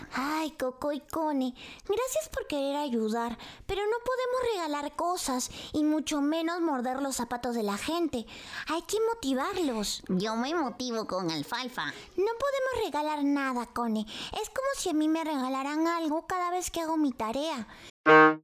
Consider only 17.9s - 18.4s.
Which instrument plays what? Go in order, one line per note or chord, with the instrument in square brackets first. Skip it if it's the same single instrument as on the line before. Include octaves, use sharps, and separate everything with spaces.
[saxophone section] D#3